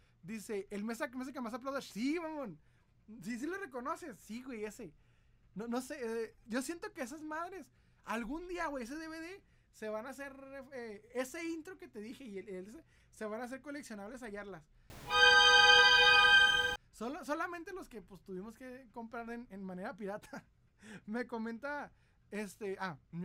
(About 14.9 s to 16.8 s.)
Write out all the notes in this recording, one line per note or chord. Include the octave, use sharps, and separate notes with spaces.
B4 G#5 D#6 G6